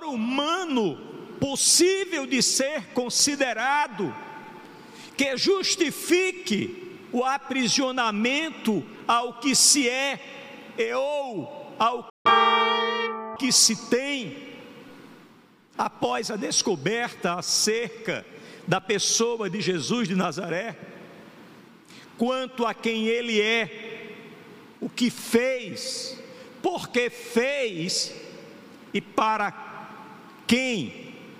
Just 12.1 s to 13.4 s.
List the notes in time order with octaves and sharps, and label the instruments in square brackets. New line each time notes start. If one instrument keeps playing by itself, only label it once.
[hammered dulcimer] A3 G4 [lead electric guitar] A#4 [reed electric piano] D6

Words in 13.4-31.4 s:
que se tem após a descoberta acerca da pessoa de Jesus de Nazaré quanto a quem Ele é, o que fez, porque fez e para quem